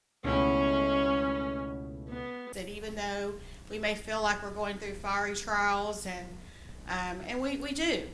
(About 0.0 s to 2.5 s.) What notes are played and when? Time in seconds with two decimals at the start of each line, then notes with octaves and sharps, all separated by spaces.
0.24 C#2 B2 A3 C#4 E4
2.08 B3